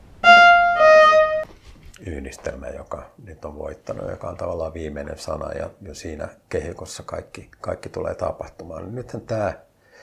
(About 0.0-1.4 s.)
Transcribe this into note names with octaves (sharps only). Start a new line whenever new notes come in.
F5
D#5